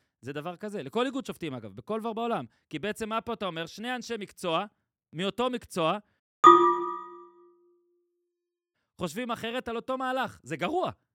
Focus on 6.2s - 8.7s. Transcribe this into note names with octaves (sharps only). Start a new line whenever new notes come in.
F4 D6 D#6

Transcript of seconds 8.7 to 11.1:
חושבים אחרת על אותו מהלך. זה גרוע.